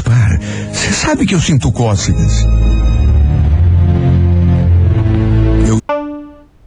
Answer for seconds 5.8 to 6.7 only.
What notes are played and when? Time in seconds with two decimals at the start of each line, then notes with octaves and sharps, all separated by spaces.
5.89 D4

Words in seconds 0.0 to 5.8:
para. Você sabe que eu sinto cócegas. Eu